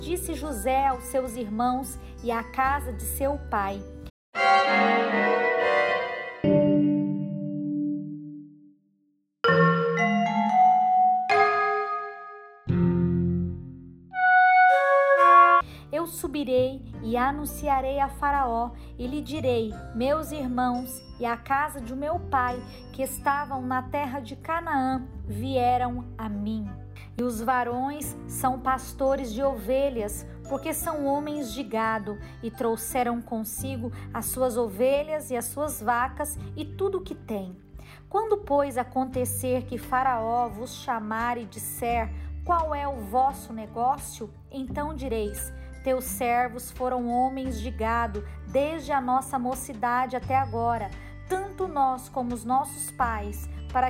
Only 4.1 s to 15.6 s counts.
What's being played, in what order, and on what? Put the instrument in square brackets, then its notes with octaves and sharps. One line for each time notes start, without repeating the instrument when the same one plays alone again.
[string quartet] G4 C5 C#5 F5 G5
G#3 A#3 C#4 D#4 F#4
D#4 F#4 A#4 B4 E5
F#4 B4 C5 D5 D#5 F5
[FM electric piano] D3 D#3 G3 D4
[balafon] E3 A#4
[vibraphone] G#3 F5
A3 G#5
F#5
[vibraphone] G#4 D#6 [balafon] F5 G5
[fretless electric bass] F1 F2 C3 F3
[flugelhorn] F#5
[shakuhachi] C#5
[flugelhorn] F4 [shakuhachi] C#6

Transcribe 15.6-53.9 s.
Eu subirei e anunciarei a Faraó e lhe direi: Meus irmãos e a casa de meu pai, que estavam na terra de Canaã, vieram a mim. E os varões são pastores de ovelhas, porque são homens de gado, e trouxeram consigo as suas ovelhas e as suas vacas e tudo o que têm. Quando, pois, acontecer que Faraó vos chamar e disser qual é o vosso negócio, então direis: Teus servos foram homens de gado desde a nossa mocidade até agora, tanto nós como os nossos pais, para